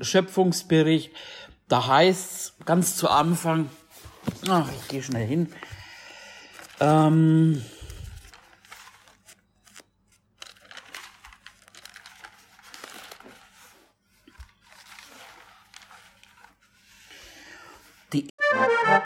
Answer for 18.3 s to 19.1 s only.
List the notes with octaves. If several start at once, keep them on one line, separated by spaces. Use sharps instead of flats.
D5
A#2 A3 C4 C5
A#4
D#3 G3 A4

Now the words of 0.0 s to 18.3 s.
Schöpfungsbericht, da heißt ganz zu Anfang, ach, ich gehe schnell hin, ähm, Die